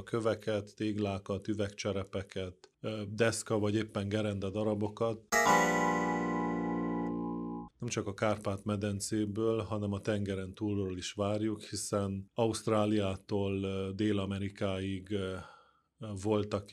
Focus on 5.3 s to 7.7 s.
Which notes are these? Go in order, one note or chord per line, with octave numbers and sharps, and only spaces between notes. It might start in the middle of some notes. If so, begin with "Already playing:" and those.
A#3 G#4 E5 D6 A#6
A#1 F3 G3 B3 G#5 B5 C6